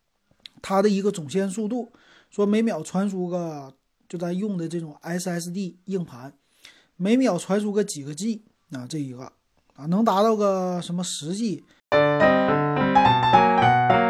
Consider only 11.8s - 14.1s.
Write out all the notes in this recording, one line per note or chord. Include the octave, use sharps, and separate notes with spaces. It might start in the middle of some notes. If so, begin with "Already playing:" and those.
D3 D5
G3 C4 D#5
D3
G3 C4
G#5
B2 A5
A5
F#3 A#3 G#5
G5
B2 F#5
F#3 A#3 F5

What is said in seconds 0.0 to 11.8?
它的一个总线速度，说每秒传输个，就咱用的这种 SSD 硬盘，每秒传输个几个 G 啊，这一个 啊，能达到个什么十 G